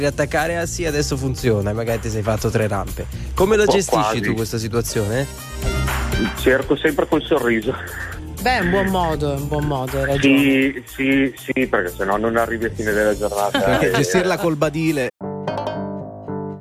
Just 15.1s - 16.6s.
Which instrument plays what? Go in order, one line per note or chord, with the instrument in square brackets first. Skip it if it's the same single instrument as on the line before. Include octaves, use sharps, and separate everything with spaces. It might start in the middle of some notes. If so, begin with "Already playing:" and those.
[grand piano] G2 D3
[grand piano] G#1 [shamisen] D#4
[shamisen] D4
D#4
[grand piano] G2 D3
G#1
G2 D3